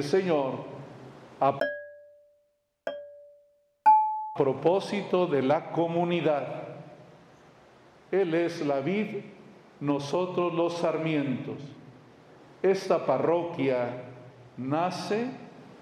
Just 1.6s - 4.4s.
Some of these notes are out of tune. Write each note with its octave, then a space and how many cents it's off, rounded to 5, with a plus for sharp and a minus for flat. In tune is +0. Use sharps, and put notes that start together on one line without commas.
D5 -10
D5 -25
A5 -35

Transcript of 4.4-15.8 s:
propósito de la comunidad. Él es la vid, nosotros los sarmientos. Esta parroquia nace